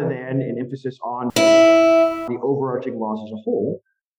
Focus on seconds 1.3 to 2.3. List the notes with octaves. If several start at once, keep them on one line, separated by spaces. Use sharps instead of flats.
E4